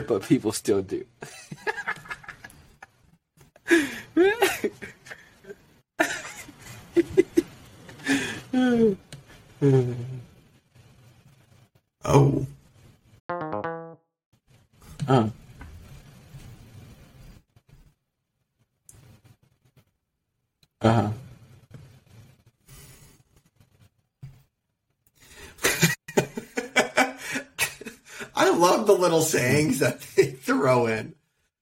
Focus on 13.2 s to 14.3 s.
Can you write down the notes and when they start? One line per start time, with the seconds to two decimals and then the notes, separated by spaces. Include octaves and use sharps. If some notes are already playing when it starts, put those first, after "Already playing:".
13.29 F3
13.41 D#3
13.52 G#2
13.64 E3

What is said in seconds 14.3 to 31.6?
Uh, uh-huh. I love the little sayings that they throw in.